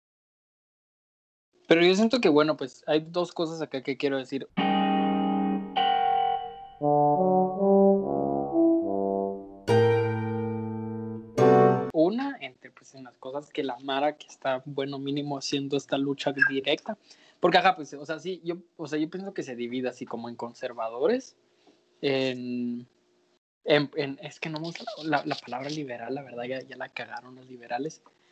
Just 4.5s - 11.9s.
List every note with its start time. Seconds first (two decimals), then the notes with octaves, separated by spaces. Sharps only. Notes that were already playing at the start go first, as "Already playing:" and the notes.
4.58 G3 C#4 D#4 G#4 A#4 G5
5.77 A#4 F#5 G5
6.82 D3
7.17 F#3
7.58 G3
8.00 C#2
8.53 E4
8.84 G2
9.68 A2 A#4 G5
11.38 C3 G3 B3 F#4 A4 D5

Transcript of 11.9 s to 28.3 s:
Una, entre pues en las cosas que la Mara, que está, bueno, mínimo haciendo esta lucha directa. Porque, ajá, pues, o sea, sí, yo, o sea, yo pienso que se divide así como en conservadores, en, es que no me la, la, palabra liberal, la verdad, ya, ya la cagaron los liberales.